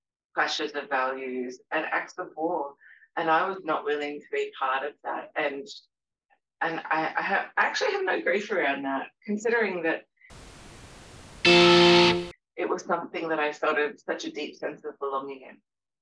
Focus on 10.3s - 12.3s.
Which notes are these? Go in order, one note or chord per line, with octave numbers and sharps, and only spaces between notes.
A#2 F3 A4